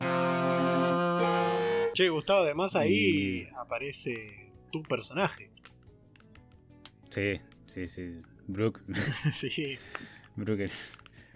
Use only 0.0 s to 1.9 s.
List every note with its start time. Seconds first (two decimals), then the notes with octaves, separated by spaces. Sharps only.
0.01 C3 F3
1.20 A#4 G#5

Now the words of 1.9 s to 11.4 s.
Che, Gustavo, además ahí Y- aparece tu personaje. Sí, sí, sí. Brooke, sí. Brooke